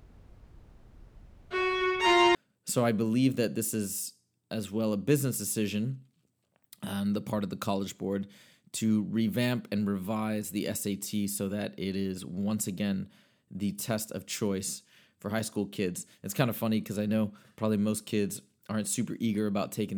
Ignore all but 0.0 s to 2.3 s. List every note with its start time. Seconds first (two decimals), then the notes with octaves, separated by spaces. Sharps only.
1.52 F#4
2.01 F4 A#5